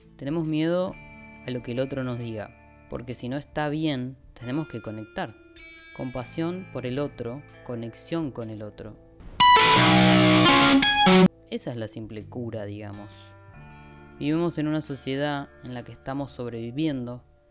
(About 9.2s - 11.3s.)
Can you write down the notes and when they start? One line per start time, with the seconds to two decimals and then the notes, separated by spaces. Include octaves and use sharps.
9.41 B5
9.57 A4 B4
9.76 B1
10.45 C#4 F4
10.83 G#5
11.06 F#3